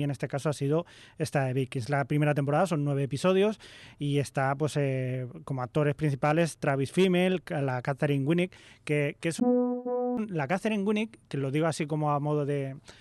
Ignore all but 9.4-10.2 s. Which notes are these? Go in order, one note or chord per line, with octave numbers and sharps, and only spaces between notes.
B3
B3